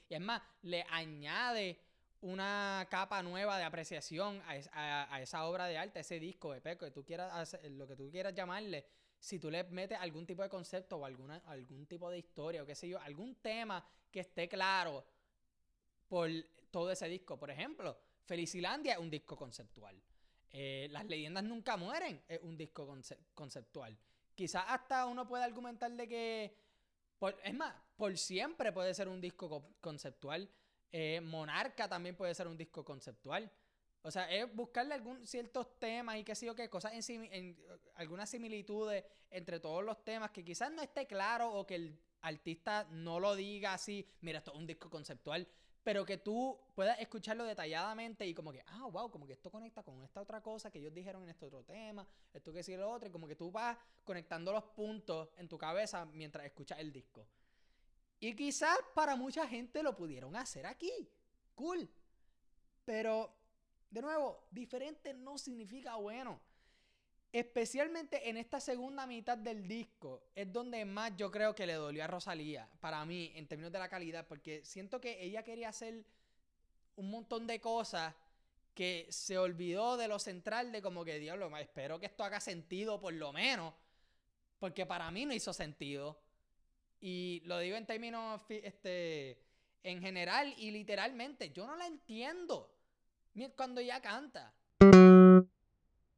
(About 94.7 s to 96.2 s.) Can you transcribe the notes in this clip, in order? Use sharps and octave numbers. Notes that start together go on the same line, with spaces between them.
G3
F#3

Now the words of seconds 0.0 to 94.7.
Y es más, le añade una capa nueva de apreciación a, esa obra de arte, a ese disco Peco, que tú quieras lo que tú quieras llamarle, si tú le metes algún tipo de concepto o alguna, algún tipo de historia o qué sé yo, algún tema que esté claro por todo ese disco. Por ejemplo, Felicilandia es un disco conceptual. Eh, Las leyendas nunca mueren es un disco conceptual. Quizás hasta uno puede argumentar de que, es más, por siempre puede ser un disco conceptual. Eh, Monarca también puede ser un disco conceptual. O sea, es buscarle algún ciertos temas y qué sé yo qué, cosas en, en algunas similitudes entre todos los temas que quizás no esté claro o que el artista no lo diga así, mira, esto es un disco conceptual, pero que tú puedas escucharlo detalladamente y como que, ah, wow, como que esto conecta con esta otra cosa que ellos dijeron en este otro tema, esto que sí lo otro, y como que tú vas conectando los puntos en tu cabeza mientras escuchas el disco. Y quizás para mucha gente lo pudieron hacer aquí. Cool. Pero, de nuevo, diferente no significa bueno. Especialmente en esta segunda mitad del disco es donde más yo creo que le dolió a Rosalía, para mí, en términos de la calidad, porque siento que ella quería hacer un montón de cosas que se olvidó de lo central de como que, diablo, espero que esto haga sentido por lo menos, porque para mí no hizo sentido. Y lo digo en términos, este, en general y literalmente, yo no la entiendo cuando ella canta.